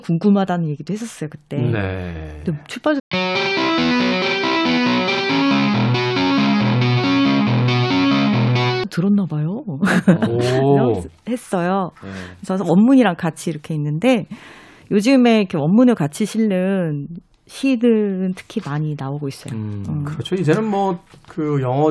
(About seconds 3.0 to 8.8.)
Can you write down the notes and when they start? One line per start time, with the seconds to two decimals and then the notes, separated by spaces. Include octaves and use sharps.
3.13 F#3
3.35 G4
3.57 E4
3.78 B3
4.00 F#3
4.22 G4
4.43 E4
4.65 B3
4.86 F#3
5.08 G4
5.29 C#4
5.51 G#3
5.74 B2
5.94 F#4
6.16 C#4
6.38 G#3
6.60 B2
6.81 F#4
7.04 C#4
7.25 G#3
7.47 B2
7.68 F#4
7.90 C#4
8.11 G#3
8.33 B2
8.55 F#4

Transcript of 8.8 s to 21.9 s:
들었나 봐요. 오. 했어요. 네. 그래서 원문이랑 같이 이렇게 있는데 요즘에 이렇게 원문을 같이 실는 시들은 특히 많이 나오고 있어요. 음. 음. 그렇죠. 이제는 뭐그 영어